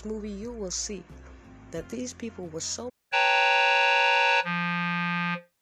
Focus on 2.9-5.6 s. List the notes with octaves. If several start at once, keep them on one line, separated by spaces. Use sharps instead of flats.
B4 C#5 G5 A5 A#5
F3